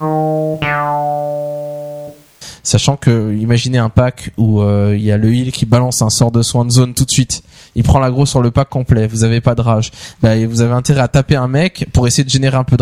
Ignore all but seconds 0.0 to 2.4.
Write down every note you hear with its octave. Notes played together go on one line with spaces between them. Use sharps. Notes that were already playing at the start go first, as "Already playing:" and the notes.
Already playing: D#3
D3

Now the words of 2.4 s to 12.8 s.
Sachant que imaginez un pack où euh, il y a le heal qui balance un sort de soin de zone tout de suite. Il prend l'aggro sur le pack complet. Vous avez pas de rage. Bah, vous avez intérêt à taper un mec pour essayer de générer un peu de